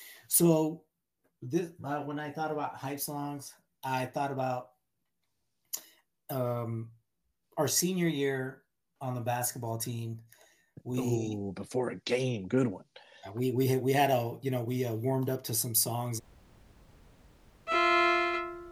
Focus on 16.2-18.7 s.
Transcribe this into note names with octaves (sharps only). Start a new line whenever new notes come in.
F4 E5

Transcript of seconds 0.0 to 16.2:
So, this uh, when I thought about hype songs, I thought about um, our senior year on the basketball team. We Ooh, before a game, good one. we we had, we had a you know we uh, warmed up to some songs